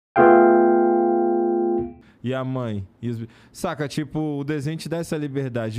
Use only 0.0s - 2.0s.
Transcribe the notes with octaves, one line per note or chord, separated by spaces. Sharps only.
A3 B3 F4 G#4 F5 G5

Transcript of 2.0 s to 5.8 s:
e a mãe. E os- Saca, tipo, o desenho te dá essa liberdade.